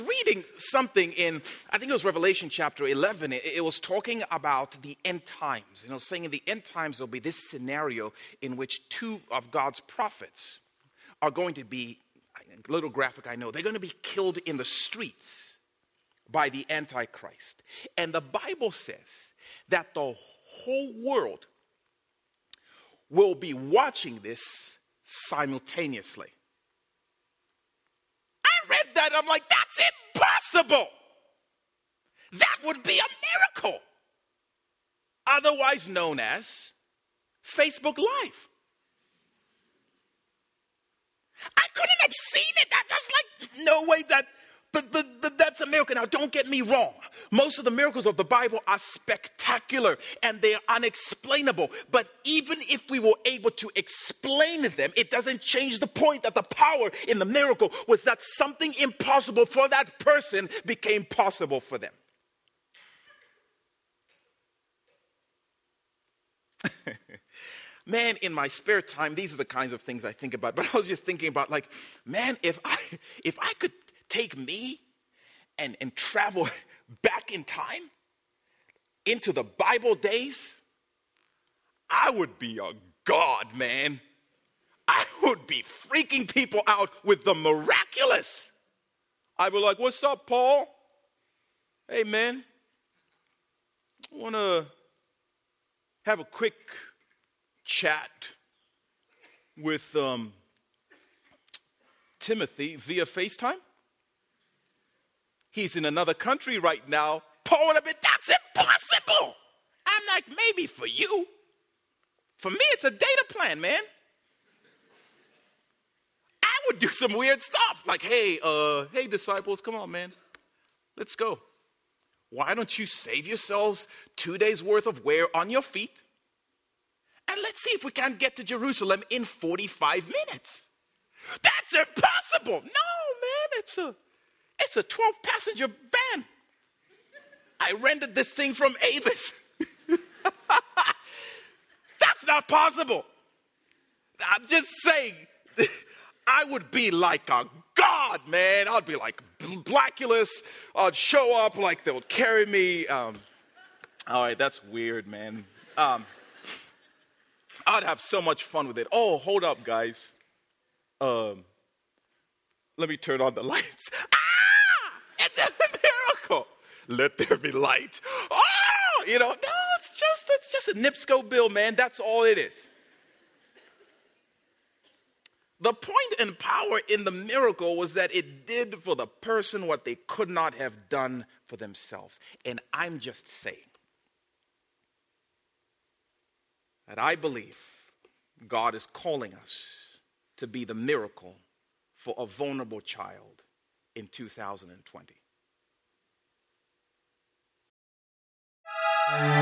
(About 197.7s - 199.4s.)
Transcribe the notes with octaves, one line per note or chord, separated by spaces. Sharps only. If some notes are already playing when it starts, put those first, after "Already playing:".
E5 G#5 D#6 F6
D3 G5 A6 B6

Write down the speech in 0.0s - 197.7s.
reading something in, I think it was Revelation chapter 11. It, it was talking about the end times. You know, saying in the end times there'll be this scenario in which two of God's prophets are going to be, a little graphic I know, they're going to be killed in the streets by the Antichrist. And the Bible says that the whole world will be watching this simultaneously. I read that, I'm like, that's impossible. That would be a miracle. Otherwise known as Facebook Live. I couldn't have seen it. That, that's like no way that but, but, but, that's a miracle. Now, don't get me wrong. Most of the miracles of the Bible are spectacular and they're unexplainable. But even if we were able to explain them, it doesn't change the point that the power in the miracle was that something impossible for that person became possible for them. man, in my spare time, these are the kinds of things I think about. But I was just thinking about, like, man, if I if I could take me and, and travel back in time into the Bible days, I would be a god, man. I would be freaking people out with the miraculous. I'd be like, What's up, Paul? Hey, man. I want to have a quick chat with um, Timothy via FaceTime. He's in another country right now. Paul would have been, that's impossible. I'm like, maybe for you. For me, it's a data plan, man. I would do some weird stuff like, hey, uh, hey, disciples, come on, man. Let's go. Why don't you save yourselves two days worth of wear on your feet? And let's see if we can't get to Jerusalem in 45 minutes. That's impossible. No, man, it's a it's a 12 passenger van. I rented this thing from Avis. That's not possible. I'm just saying, I would be like a god, man. I'd be like Blackulus. I'd show up like they would carry me. Um, all right, that's weird, man. Um, I'd have so much fun with it. Oh, hold up, guys. Um, let me turn on the lights. It's a miracle. Let there be light. Oh, you know, no, it's just it's just a NIPSCO bill, man. That's all it is. The point and power in the miracle was that it did for the person what they could not have done for themselves. And I'm just saying that I believe God is calling us to be the miracle for a vulnerable child in 2020.